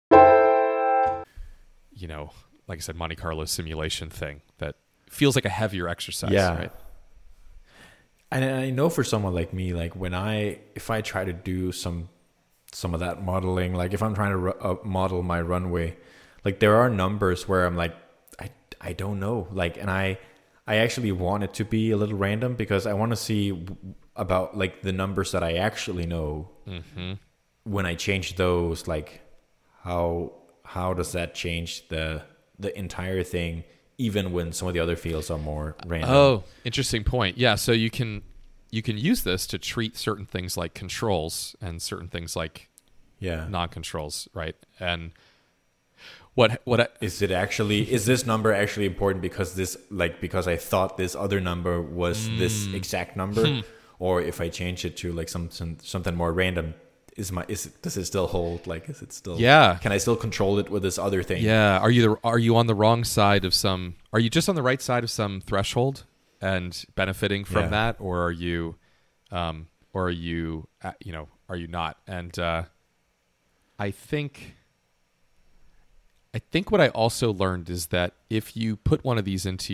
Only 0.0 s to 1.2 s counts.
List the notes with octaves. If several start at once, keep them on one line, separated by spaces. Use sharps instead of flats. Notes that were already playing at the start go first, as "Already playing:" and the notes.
E4 A4 C5 G5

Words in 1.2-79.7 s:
you know, like I said, Monte Carlo simulation thing that feels like a heavier exercise. Yeah. Right? And I know for someone like me, like when I if I try to do some some of that modeling, like if I'm trying to ru- uh, model my runway, like there are numbers where I'm like I I don't know, like and I I actually want it to be a little random because I want to see w- about like the numbers that I actually know Mm-hmm. when I change those, like how how does that change the the entire thing, even when some of the other fields are more random? Oh, interesting point. Yeah, so you can you can use this to treat certain things like controls and certain things like yeah. non-controls, right? And what what I, Is it actually is this number actually important because this like because I thought this other number was this hmm. exact number, hmm. or if I change it to like something something more random, is my is it, does it still hold? Like is it still Yeah. Can I still control it with this other thing? yeah, are you the, are you on the wrong side of some are you just on the right side of some threshold and benefiting from Yeah. that or are you um or are you uh, you know, are you not? And uh I think I think what I also learned is that if you put one of these into